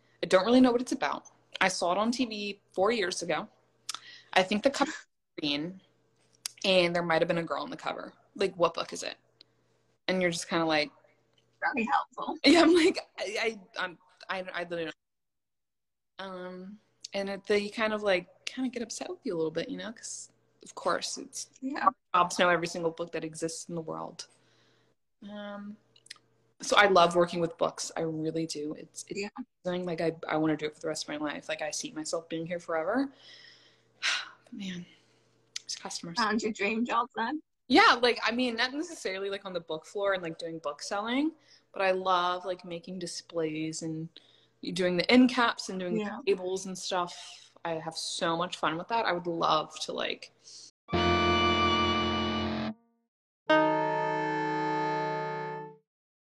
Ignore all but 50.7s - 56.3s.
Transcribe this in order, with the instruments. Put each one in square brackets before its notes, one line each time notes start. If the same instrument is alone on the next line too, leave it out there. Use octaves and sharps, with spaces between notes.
[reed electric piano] F2 F4 [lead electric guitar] A3 D#4 [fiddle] A#3 F#6 [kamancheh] D6
[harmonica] D#3 F#3 A4 [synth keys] D#4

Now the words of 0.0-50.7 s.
I don't really know what it's about. I saw it on TV four years ago. I think the cover green, and there might have been a girl on the cover. Like, what book is it? And you're just kind of like, Very helpful. yeah, I'm like, I, I, I'm, I, I literally don't. Um, and it, they kind of like kind of get upset with you a little bit, you know, because of course it's Yeah. job to know every single book that exists in the world. Um, so I love working with books. I really do. It's it's Yeah. something like I I want to do it for the rest of my life. Like I see myself being here forever. But man, it's customers. Found your dream job then. Yeah, like I mean, not necessarily like on the book floor and like doing book selling, but I love like making displays and doing the end caps and doing Yeah. the tables and stuff. I have so much fun with that. I would love to like